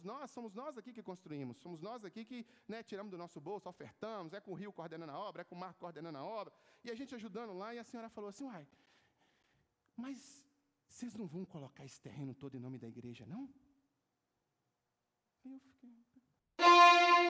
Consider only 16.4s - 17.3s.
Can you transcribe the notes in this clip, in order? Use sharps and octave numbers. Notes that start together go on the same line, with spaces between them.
F4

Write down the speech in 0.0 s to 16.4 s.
nós, somos nós aqui que construímos, somos nós aqui que né, tiramos do nosso bolso, ofertamos, é com o Rio coordenando a obra, é com o Marco coordenando a obra, e a gente ajudando lá, e a senhora falou assim, uai, mas vocês não vão colocar esse terreno todo em nome da igreja, não? E eu fiquei,